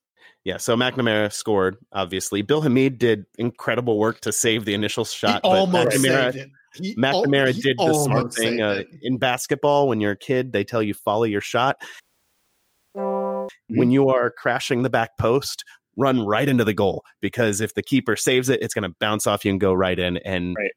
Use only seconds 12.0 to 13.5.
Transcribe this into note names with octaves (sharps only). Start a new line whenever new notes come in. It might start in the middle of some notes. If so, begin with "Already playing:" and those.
G3 C5 E5 B5